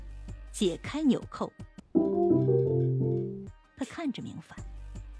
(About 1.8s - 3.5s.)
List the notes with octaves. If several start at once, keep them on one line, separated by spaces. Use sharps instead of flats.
G3 E4
F4
C3 E4 G4
G4 A#4
C3 F4 A4
G3 F4 A4